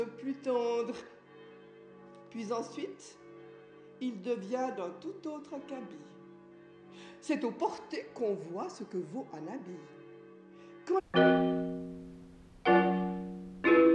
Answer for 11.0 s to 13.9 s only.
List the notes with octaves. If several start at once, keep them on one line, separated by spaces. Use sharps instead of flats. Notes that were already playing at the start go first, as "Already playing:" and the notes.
F3 C4 F#4 A#4 D#5
F#3 C#4 F4 A#4 F#5
C#4 E4 F4 G#4 B4